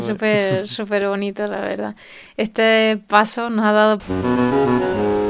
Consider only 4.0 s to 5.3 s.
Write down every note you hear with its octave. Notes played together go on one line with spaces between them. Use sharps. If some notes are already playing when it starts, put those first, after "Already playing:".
F#2
B2
B2
C#3
B2
F#3
G#2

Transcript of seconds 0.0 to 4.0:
súper, súper bonito, la verdad. Este paso nos ha dado